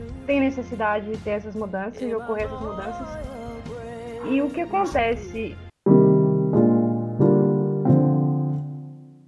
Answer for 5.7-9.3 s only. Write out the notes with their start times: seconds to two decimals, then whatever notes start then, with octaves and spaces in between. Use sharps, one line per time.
5.86 C3 D#3 G3
6.53 A#2 G#3 D4 F4
7.19 D3 G3 A#3 D4 F4
7.85 D3 F3 C4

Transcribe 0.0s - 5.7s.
tem necessidade de ter essas mudanças, de ocorrer essas mudanças. E o que acontece?